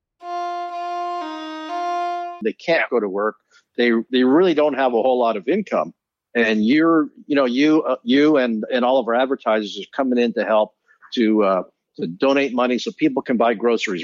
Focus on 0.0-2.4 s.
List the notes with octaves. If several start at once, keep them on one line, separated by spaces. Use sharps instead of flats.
F4
F4
D#4
F4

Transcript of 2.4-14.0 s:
They can't go to work. They they really don't have a whole lot of income. And you're, you know, you uh, you and and all of our advertisers are coming in to help to uh, to donate money so people can buy groceries.